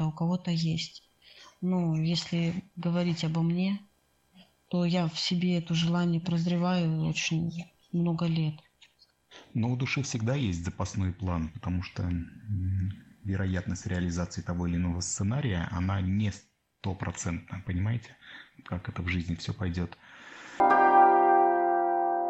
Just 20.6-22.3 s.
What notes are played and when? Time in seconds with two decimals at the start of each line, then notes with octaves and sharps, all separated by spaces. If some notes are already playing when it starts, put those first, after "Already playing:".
Already playing: G3 C4 D#4 F4 F5
20.70 G4 G5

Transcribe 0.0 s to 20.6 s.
а у кого-то есть. Ну, если говорить обо мне, то я в себе это желание прозреваю очень много лет. Но у души всегда есть запасной план, потому что вероятность реализации того или иного сценария, она не стопроцентна, понимаете, как это в жизни все пойдет.